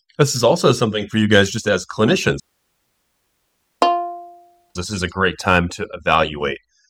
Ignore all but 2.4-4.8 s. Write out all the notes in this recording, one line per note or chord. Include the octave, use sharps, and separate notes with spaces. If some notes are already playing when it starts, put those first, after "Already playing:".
F4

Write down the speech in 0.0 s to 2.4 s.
This is also something for you guys, just as clinicians.